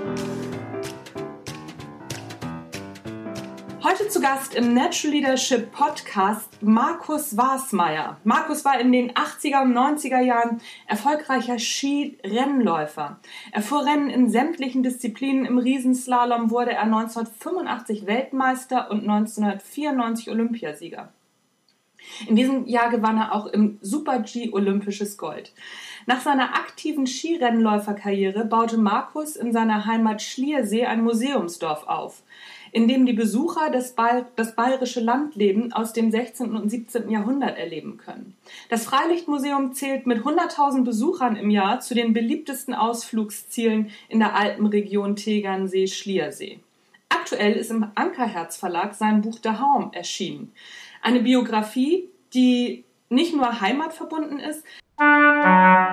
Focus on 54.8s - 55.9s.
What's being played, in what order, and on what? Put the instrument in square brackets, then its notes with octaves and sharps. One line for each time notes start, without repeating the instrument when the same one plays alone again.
[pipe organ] D4
F#3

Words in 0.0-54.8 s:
Zu Gast im Natural Leadership Podcast Markus Wasmeier. Markus war in den 80er und 90er Jahren erfolgreicher Skirennläufer. Er fuhr Rennen in sämtlichen Disziplinen. Im Riesenslalom wurde er 1985 Weltmeister und 1994 Olympiasieger. In diesem Jahr gewann er auch im Super-G olympisches Gold. Nach seiner aktiven Skirennläuferkarriere baute Markus in seiner Heimat Schliersee ein Museumsdorf auf in dem die Besucher das, ba das bayerische Landleben aus dem 16. und 17. Jahrhundert erleben können. Das Freilichtmuseum zählt mit 100.000 Besuchern im Jahr zu den beliebtesten Ausflugszielen in der Alpenregion Tegernsee-Schliersee. Aktuell ist im Ankerherz Verlag sein Buch Der Haum erschienen. Eine Biografie, die nicht nur heimatverbunden ist,